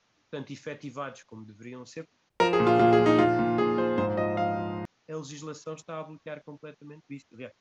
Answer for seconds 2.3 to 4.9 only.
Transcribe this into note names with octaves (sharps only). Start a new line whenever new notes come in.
F3 A#4
G#4
A#2
F4
A#2 F4
G#4
F3
D#4
A#2 F4
A#2
A#2 G#4
F3 C5
G#2 C5
F3 D#5
F3 F5
F3